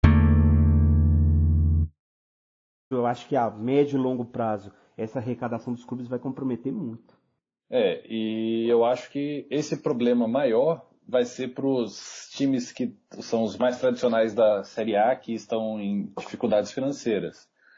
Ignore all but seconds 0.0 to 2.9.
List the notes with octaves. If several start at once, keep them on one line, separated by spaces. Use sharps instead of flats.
E2 D3 A3 A#3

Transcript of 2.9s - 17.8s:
Eu acho que a médio e longo prazo essa arrecadação dos clubes vai comprometer muito. É, e eu acho que esse problema maior vai ser para os times que são os mais tradicionais da Série A que estão em dificuldades financeiras.